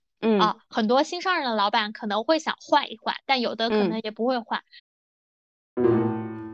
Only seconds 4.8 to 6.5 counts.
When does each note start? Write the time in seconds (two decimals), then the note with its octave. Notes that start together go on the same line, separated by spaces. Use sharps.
5.77 B2
5.84 A#2
5.91 A2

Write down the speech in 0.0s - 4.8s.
嗯啊，很多新上任的老板可能会想换一换，但有的可能也不会换。